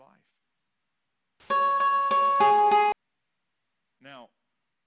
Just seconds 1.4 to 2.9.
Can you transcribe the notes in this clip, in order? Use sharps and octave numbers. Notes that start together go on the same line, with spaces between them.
C#5
C#5
C#5
G#4
G#4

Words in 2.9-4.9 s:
Now,